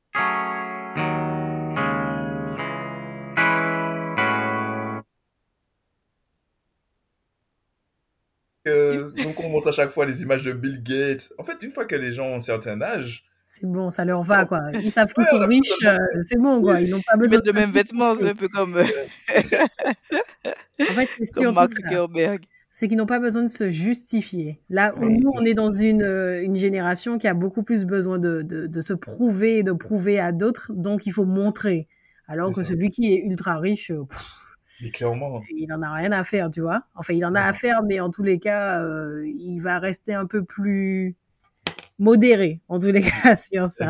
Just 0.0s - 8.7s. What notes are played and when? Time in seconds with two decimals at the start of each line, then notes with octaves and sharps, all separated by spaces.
0.15 F#3 A3 C#4 G#4
0.96 D#2 D#3 F#3
1.76 D#2 C#3 G#3 C#4
2.57 C#2 C#3 E3 G#3
3.37 E3 G#3 C#4 E4 B4
4.17 A2 G#3 C#4 F#4 B4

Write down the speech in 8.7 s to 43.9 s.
euh, donc, on montre à chaque fois les images de Bill Gates. En fait, une fois que les gens ont un certain âge, C'est bon, ça leur va, quoi. Ils savent qu'ils Ouais, sont riches, euh, c'est bon, quoi. Ils n'ont pas Ils besoin mettent le même vêtement, c'est un peu comme, euh, En fait, c'est comme surtout Mark. Zuckerberg. C'est qu'ils n'ont pas besoin de se justifier. Là où Ouais, nous, on est dans une, euh, une génération qui a beaucoup plus besoin de, de, de se prouver et de prouver à d'autres, donc il faut montrer. Alors que ça. celui qui est ultra riche, euh, pff, mais clairement, il en a rien à faire, tu vois. Enfin, il en a à faire, mais en tous les cas, euh, il va rester un peu plus modéré, en tous les cas, sur ça.